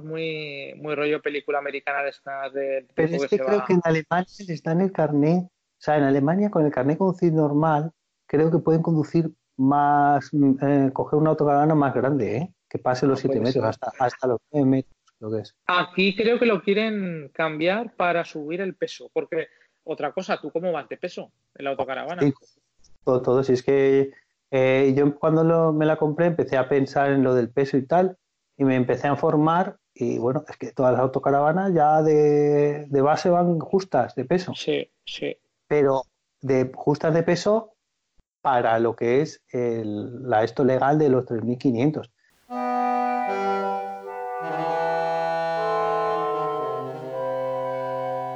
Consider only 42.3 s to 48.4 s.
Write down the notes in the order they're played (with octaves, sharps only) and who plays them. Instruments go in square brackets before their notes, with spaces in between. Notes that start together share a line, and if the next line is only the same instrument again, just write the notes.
[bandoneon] B3 [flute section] B4 D#5 G5
[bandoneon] G3
[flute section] G4 B4 F#5 A5
[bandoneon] E3
D#3
E3
[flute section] A4 D#5 F#5 C6
[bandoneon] D#3
D#3
C3
C3
D#3
C3
[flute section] C5 F#5 B5